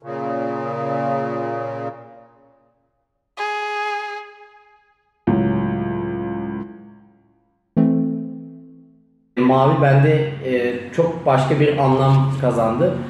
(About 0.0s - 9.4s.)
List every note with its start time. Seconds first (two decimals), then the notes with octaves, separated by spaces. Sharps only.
0.03 A#2 C#3
3.37 G#4
5.27 C#2 A2 F#3
7.77 E3 A3 C4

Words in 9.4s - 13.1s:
mavi bende e, çok başka bir anlam kazandı.